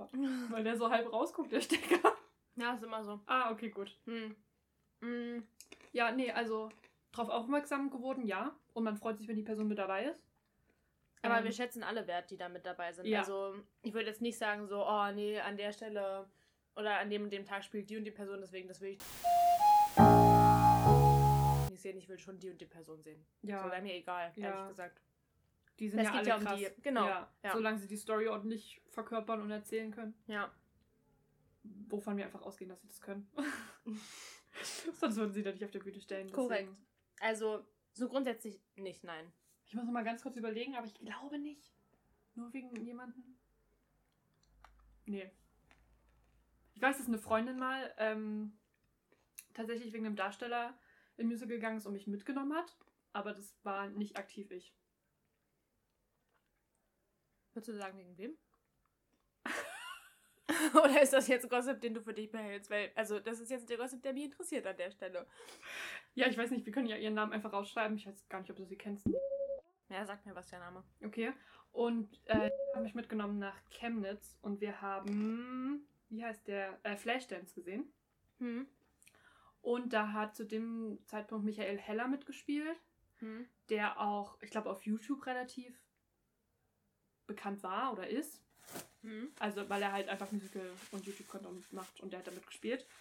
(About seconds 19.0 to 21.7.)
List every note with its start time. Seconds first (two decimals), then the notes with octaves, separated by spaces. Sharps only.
19.23 F5
19.59 G#5
19.97 A#1 G5 G#5
20.86 C#2